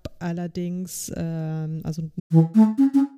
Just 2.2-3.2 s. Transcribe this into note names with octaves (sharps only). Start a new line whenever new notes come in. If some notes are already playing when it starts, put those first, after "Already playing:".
E3
A3
C#4
C#4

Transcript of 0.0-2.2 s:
allerdings, ähm, also